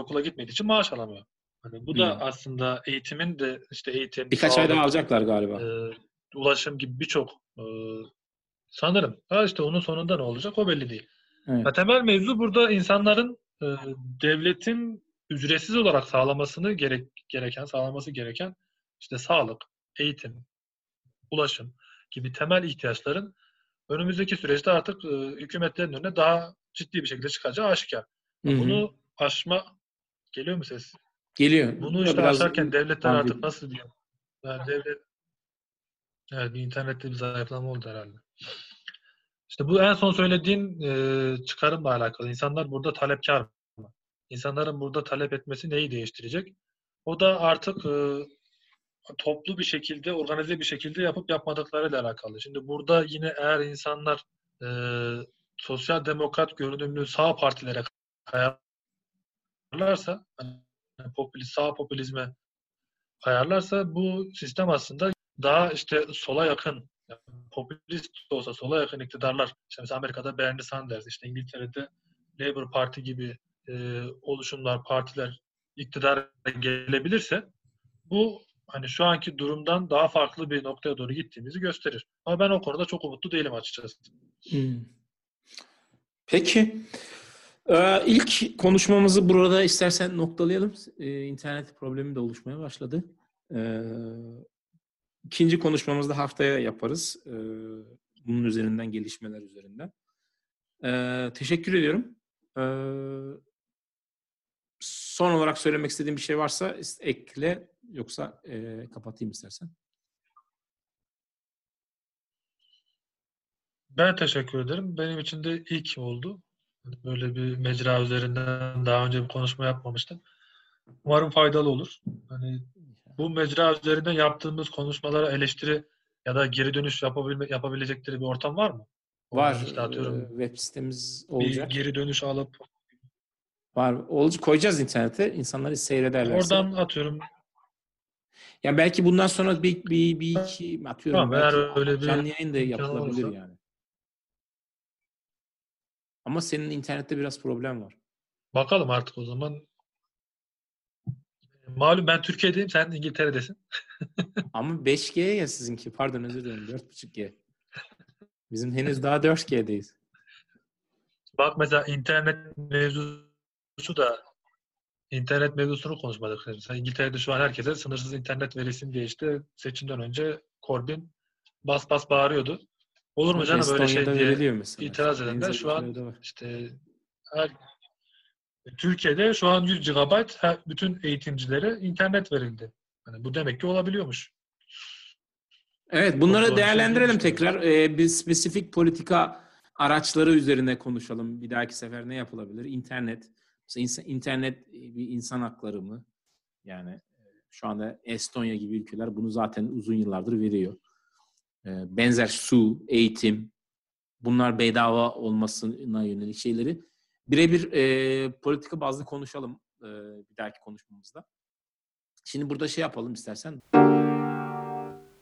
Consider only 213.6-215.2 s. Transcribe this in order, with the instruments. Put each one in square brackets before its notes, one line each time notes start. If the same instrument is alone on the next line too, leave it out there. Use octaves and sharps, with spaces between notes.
[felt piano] D3 A#3 F#4 G4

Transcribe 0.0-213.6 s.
okula gitmediği için maaş alamıyor. Hani bu da hmm. aslında eğitimin de işte eğitim birkaç ayda alacaklar galiba. E, ulaşım gibi birçok e, sanırım. Ha işte onun sonunda ne olacak o belli değil. Evet. Ya temel mevzu burada insanların e, devletin ücretsiz olarak sağlamasını gerek gereken sağlaması gereken işte sağlık, eğitim, ulaşım gibi temel ihtiyaçların önümüzdeki süreçte artık e, hükümetlerin önüne daha ciddi bir şekilde çıkacağı aşikar. Hı-hı. Bunu aşma geliyor mu ses? Geliyor. Bunu işte biraz aşarken devletler artık nasıl diyeyim? Yani devlet Evet bir internette bir zayıflama oldu herhalde. İşte bu en son söylediğin e, çıkarımla alakalı. İnsanlar burada talepkar mı? İnsanların burada talep etmesi neyi değiştirecek? O da artık e, toplu bir şekilde, organize bir şekilde yapıp yapmadıklarıyla alakalı. Şimdi burada yine eğer insanlar e, sosyal demokrat görünümlü sağ partilere kayarlarsa, yani popülist, sağ popülizme kayarlarsa bu sistem aslında daha işte sola yakın yani popülist olsa sola yakın iktidarlar işte mesela Amerika'da Bernie Sanders işte İngiltere'de Labour Parti gibi e, oluşumlar, partiler iktidar gelebilirse bu hani şu anki durumdan daha farklı bir noktaya doğru gittiğimizi gösterir. Ama ben o konuda çok umutlu değilim açıkçası. Hmm. Peki. Ee, ilk konuşmamızı burada istersen noktalayalım. Ee, internet problemi de oluşmaya başladı. Ee, ikinci konuşmamızda haftaya yaparız. Ee, bunun üzerinden, gelişmeler üzerinden. Ee, teşekkür ediyorum. Ee, son olarak söylemek istediğim bir şey varsa ekle yoksa e, kapatayım istersen. Ben teşekkür ederim. Benim için de ilk oldu. Böyle bir mecra üzerinden daha önce bir konuşma yapmamıştım. Umarım faydalı olur. Hani bu mecra üzerinden yaptığımız konuşmalara eleştiri ya da geri dönüş yapabilme, yapabilecekleri bir ortam var mı? Var. İşte atıyorum. Web sitemiz olacak. Bir geri dönüş alıp Var. Olucu koyacağız internete. İnsanları seyrederler. Oradan atıyorum. Yani belki bundan sonra bir, bir, bir iki atıyorum. Tamam, eğer öyle bir canlı yayın da yapılabilir olursa. yani. Ama senin internette biraz problem var. Bakalım artık o zaman. Malum ben Türkiye'deyim, sen İngiltere'desin. Ama 5G ya sizinki. Pardon özür dilerim. 4.5G. Bizim henüz daha 4G'deyiz. Bak mesela internet mevzusu da internet mevzusunu konuşmadık. Mesela İngiltere'de şu an herkese sınırsız internet verilsin diye işte seçimden önce Corbyn bas bas bağırıyordu. Olur mu canım böyle şey diye mesela. itiraz edenler şu an işte her, Türkiye'de şu an 100 GB her, bütün eğitimcilere internet verildi. Yani bu demek ki olabiliyormuş. Evet bunları Çok değerlendirelim şey tekrar. Ee, bir spesifik politika araçları üzerine konuşalım. Bir dahaki sefer ne yapılabilir? İnternet. Mesela internet e, bir insan hakları mı? Yani e, şu anda Estonya gibi ülkeler bunu zaten uzun yıllardır veriyor. Ee, benzer su, eğitim, bunlar bedava olmasına yönelik şeyleri birebir e, politika bazlı konuşalım e, bir dahaki konuşmamızda. Şimdi burada şey yapalım istersen